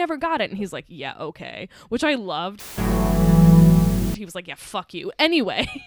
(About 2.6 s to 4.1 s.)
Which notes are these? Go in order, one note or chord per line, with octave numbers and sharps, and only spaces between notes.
G1 A2 E3 F#3